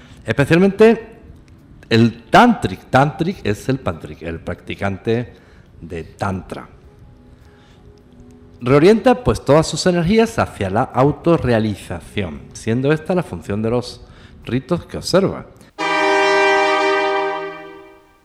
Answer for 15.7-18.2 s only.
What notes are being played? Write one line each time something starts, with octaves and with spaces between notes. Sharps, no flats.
E3 D#4 G4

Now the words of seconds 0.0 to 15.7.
Especialmente el tantric. Tantric es el pantric, el practicante de tantra. Reorienta pues todas sus energías hacia la autorrealización, siendo esta la función de los ritos que observa.